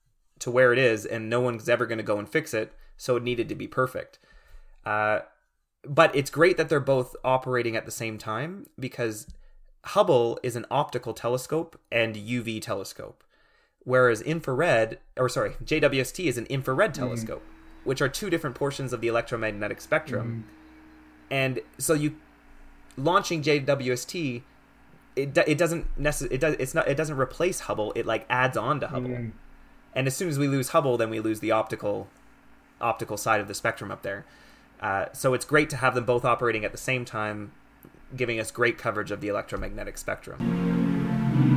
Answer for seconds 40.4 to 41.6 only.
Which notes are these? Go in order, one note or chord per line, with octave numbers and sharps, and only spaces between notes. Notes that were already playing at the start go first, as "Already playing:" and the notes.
Already playing: C3 F3 A#3 C#4
C#3 F3 A3
C3 D#3 G3 B3 D4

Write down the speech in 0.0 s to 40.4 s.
to where it is, and no one's ever going to go and fix it, so it needed to be perfect. Uh, but it's great that they're both operating at the same time because Hubble is an optical telescope and UV telescope, whereas infrared, or sorry, JWST is an infrared telescope, which are two different portions of the electromagnetic spectrum. And so you launching JWST, it, it doesn't necessarily it does it's not it doesn't replace Hubble. It like adds on to Hubble. Mm. And as soon as we lose Hubble, then we lose the optical optical side of the spectrum up there. Uh, so it's great to have them both operating at the same time, giving us great coverage of the electromagnetic spectrum.